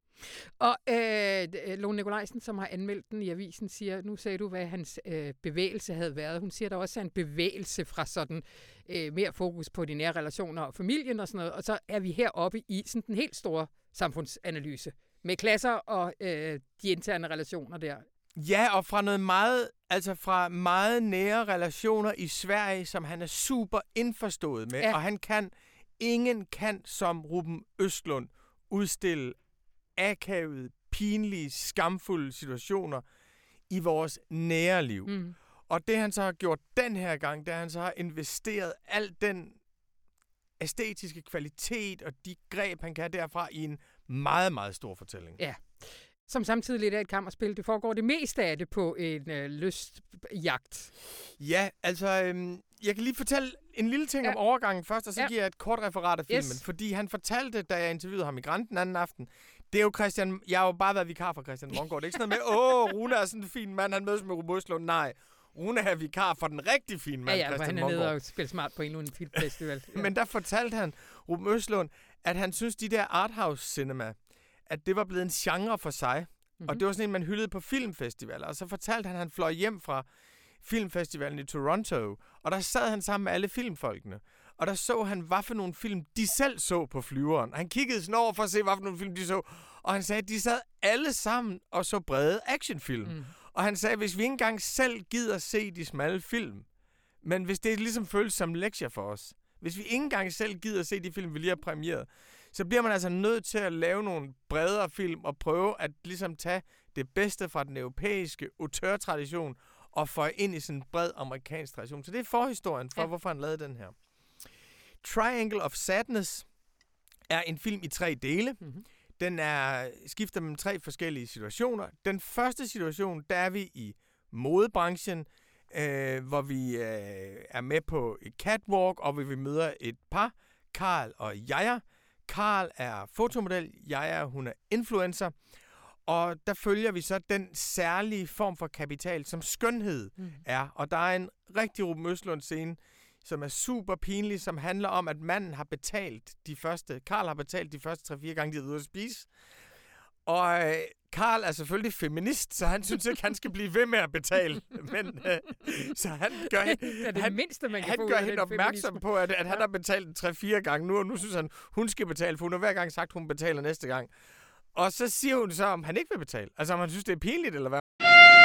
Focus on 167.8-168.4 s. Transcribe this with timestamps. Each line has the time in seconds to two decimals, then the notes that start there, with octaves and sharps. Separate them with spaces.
168.03 F5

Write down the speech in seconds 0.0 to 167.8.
Og øh, Lone Nikolajsen, som har anmeldt den i avisen, siger, nu sagde du, hvad hans øh, bevægelse havde været. Hun siger, der også er en bevægelse fra sådan øh, mere fokus på de nære relationer og familien og sådan noget. Og så er vi heroppe i sådan den helt store samfundsanalyse med klasser og øh, de interne relationer der. Ja, og fra noget meget Altså fra meget nære relationer i Sverige, som han er super indforstået med. Ja. Og han kan, ingen kan som Ruben Østlund udstille akavede, pinlige, skamfulde situationer i vores nære liv. Mm. Og det han så har gjort den her gang, det er, at han så har investeret al den æstetiske kvalitet og de greb, han kan derfra i en meget, meget stor fortælling. Ja. Som samtidig lidt af et kammerspil. Det foregår det meste af det på en øh, lystjagt. Ja, altså, øhm, jeg kan lige fortælle en lille ting Ja. om overgangen først, og så Ja. giver jeg et kort referat af filmen. Yes. Fordi han fortalte, da jeg interviewede ham i Grand den anden aften, det er jo Christian, jeg har jo bare været vikar for Christian Mongård. Det er ikke sådan noget med, åh, Rune er sådan en fin mand, han mødes med Rune. Nej, Rune er vikar for den rigtig fine mand, Ja, ja, for Christian han er nede og spiller smart på en eller anden filmfestival. Ja. Men der fortalte han, Ruben Østlund, at han synes, de der arthouse cinema, at det var blevet en genre for sig. Mhm. Mm-hmm. Og det var sådan en, man hyldede på filmfestivaler. Og så fortalte han, at han fløj hjem fra filmfestivalen i Toronto, og der sad han sammen med alle filmfolkene. Og der så han, hvad for nogle film de selv så på flyveren. Han kiggede sådan over for at se, hvad for nogle film de så. Og han sagde, at de sad alle sammen og så brede actionfilm. Mm. Og han sagde, hvis vi ikke engang selv gider se de smalle film, men hvis det ligesom føles som lektier for os, hvis vi ikke engang selv gider se de film, vi lige har premieret, så bliver man altså nødt til at lave nogle bredere film og prøve at ligesom tage det bedste fra den europæiske autørtradition og få ind i sådan en bred amerikansk tradition. Så det er forhistorien for, ja. hvorfor han lavede den her. Triangle of Sadness er en film i tre dele. Mm-hmm. Den er skifter mellem tre forskellige situationer. Den første situation, der er vi i modebranchen, øh, hvor vi øh, er med på et catwalk, og hvor vi møder et par, Karl og Jaja. Karl er fotomodel, Jaja hun er influencer, og der følger vi så den særlige form for kapital, som skønhed mm. er. Og der er en rigtig Ruben Østlund scene, som er super pinlig, som handler om, at manden har betalt de første, Karl har betalt de første 3-4 gange, de har været ude at spise. Og øh, Karl er selvfølgelig feminist, så han synes ikke, han skal blive ved med at betale. Men, øh, så han gør, det er det han, mindste, man kan han gør hende opmærksom feminisme. på, at, at han har betalt 3-4 gange nu, og nu synes han, hun skal betale, for hun har hver gang sagt, hun betaler næste gang. Og så siger hun så, om han ikke vil betale. Altså om han synes, det er pinligt, eller hvad.